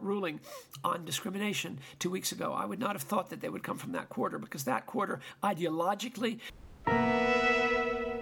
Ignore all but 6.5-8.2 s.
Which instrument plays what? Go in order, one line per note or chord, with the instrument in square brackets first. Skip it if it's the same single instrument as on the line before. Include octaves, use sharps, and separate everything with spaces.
[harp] A#3 A#4 [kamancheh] B3 B4 [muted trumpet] E5